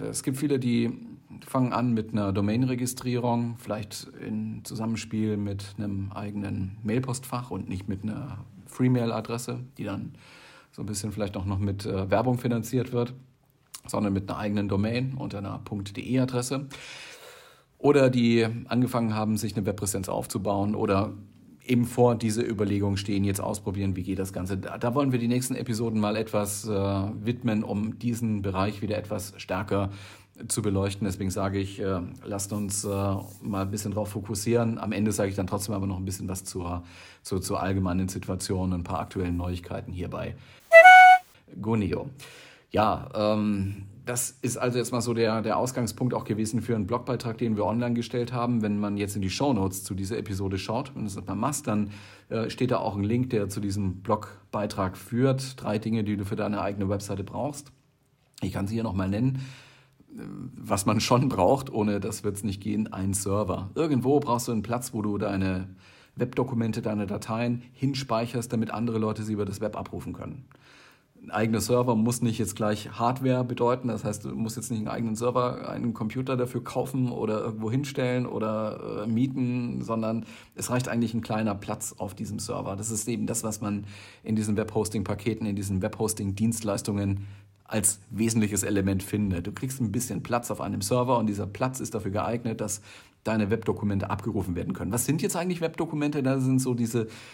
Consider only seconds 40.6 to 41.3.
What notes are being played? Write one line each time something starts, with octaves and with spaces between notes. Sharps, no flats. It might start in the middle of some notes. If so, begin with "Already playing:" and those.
E5
F#5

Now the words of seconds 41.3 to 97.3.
Goneo. Ja, ähm, das ist also jetzt mal so der, der Ausgangspunkt auch gewesen für einen Blogbeitrag, den wir online gestellt haben. Wenn man jetzt in die Show Notes zu dieser Episode schaut, wenn du das mal machst, dann äh, steht da auch ein Link, der zu diesem Blogbeitrag führt. Drei Dinge, die du für deine eigene Webseite brauchst. Ich kann sie hier nochmal nennen. Äh, was man schon braucht, ohne das wird es nicht gehen, ein Server. Irgendwo brauchst du einen Platz, wo du deine Webdokumente, deine Dateien hinspeicherst, damit andere Leute sie über das Web abrufen können ein eigener Server muss nicht jetzt gleich Hardware bedeuten. Das heißt, du musst jetzt nicht einen eigenen Server, einen Computer dafür kaufen oder irgendwo hinstellen oder äh, mieten, sondern es reicht eigentlich ein kleiner Platz auf diesem Server. Das ist eben das, was man in diesen Webhosting-Paketen, in diesen Webhosting-Dienstleistungen als wesentliches Element findet. Du kriegst ein bisschen Platz auf einem Server und dieser Platz ist dafür geeignet, dass deine Webdokumente abgerufen werden können. Was sind jetzt eigentlich Webdokumente? Da sind so diese